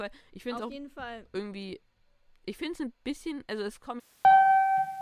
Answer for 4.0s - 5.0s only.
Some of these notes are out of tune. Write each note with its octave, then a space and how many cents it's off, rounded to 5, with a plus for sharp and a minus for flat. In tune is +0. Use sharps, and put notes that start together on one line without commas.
G5 -25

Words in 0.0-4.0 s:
Fall. Ich finde es Auf auch jeden Fall, irgendwie, ich finde es ein bisschen, also es kommen